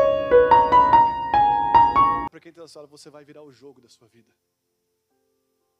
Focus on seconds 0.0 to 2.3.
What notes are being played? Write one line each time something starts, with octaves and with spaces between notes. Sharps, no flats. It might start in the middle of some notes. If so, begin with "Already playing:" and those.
Already playing: C#5 D#5
B4
A#5
B5
A#5
G#5
A#5
C#6